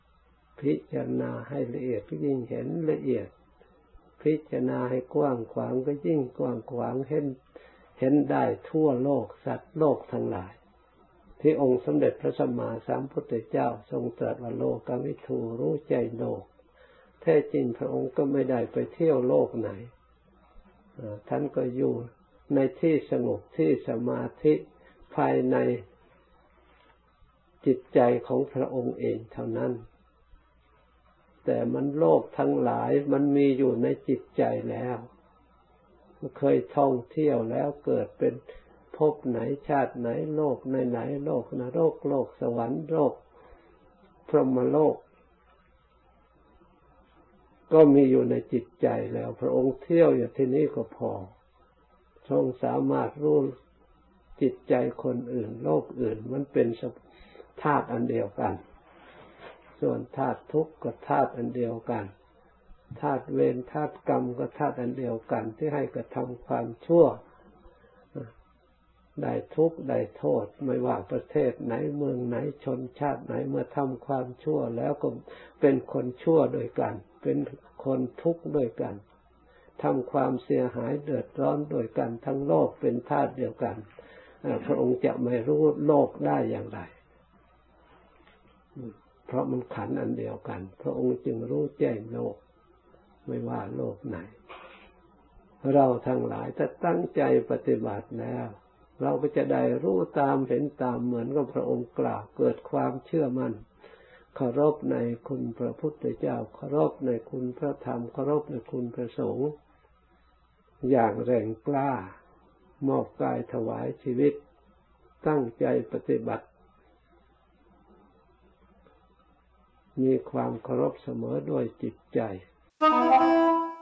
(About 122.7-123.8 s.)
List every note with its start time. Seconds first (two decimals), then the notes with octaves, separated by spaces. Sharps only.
122.82 D#4
122.91 B3
123.00 E4
123.10 C4
123.19 E4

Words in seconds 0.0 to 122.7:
พิจารณาให้ละเอียดก็ยิ่งเห็นละเอียดพิจารณาให้กว้างขวางก็ยิ่งกว้างขวางเห็นเห็นได้ทั่วโลกสัตว์โลกทั้งหลายที่องค์สมเด็จพระสัมมาสัมพุทธเจ้าทรงตรัสว่าโลกวิทูรู้ใจโลกแท้จริงพระองค์ก็ไม่ได้ไปเที่ยวโลกไหนท่านก็อยู่ในที่สงบที่สมาธิภายในจิตใจของพระองค์เองเท่านั้นแต่มันโลกทั้งหลายมันมีอยู่ในจิตใจแล้วเคยท่องเที่ยวแล้วเกิดเป็นภพไหนชาติไหนโลกในไหนโลกนรกโลกสวรรค์โลกพรหมโลกก็มีอยู่ในจิตใจแล้ว พระองค์เที่ยวอยู่ที่นี่ก็พอทรงสามารถรู้จิตใจคนอื่น โลกอื่น มันเป็นธาตุอันเดียวกันส่วนธาตุทุกข์ก็ธาตุอันเดียวกันธาตุเวรธาตุกรรมก็ธาตุอันเดียวกันที่ให้กระทำความชั่วได้ทุกข์ได้โทษ ไม่ว่าประเทศไหนเมืองไหนชนชาติไหนเมื่อทำความชั่วแล้วก็เป็นคนชั่วด้วยกัน เป็นคนทุกข์ด้วยกันทำความเสียหายเดือดร้อนด้วยกันทั้งโลกเป็นธาตุเดียวกันพระองค์จะไม่รู้โลกได้อย่างไรเพราะมันขันอันเดียวกัน พระองค์จึงรู้แจ้งโลกไม่ว่าโลกไหนเราทั้งหลายถ้าตั้งใจปฏิบัติแล้วเราก็จะได้รู้ตามเห็นตามเหมือนกับพระองค์กล่าวเกิดความเชื่อมัน่นเคารพในคุณพระพุทธเจ้าเคารพในคุณพระธรรมเคารพในคุณพระสงฆ์อย่างแรงกล้ามอบกายถวายชีวิตตั้งใจปฏิบัติมีความเคารพเสมอด้วยจิตใจ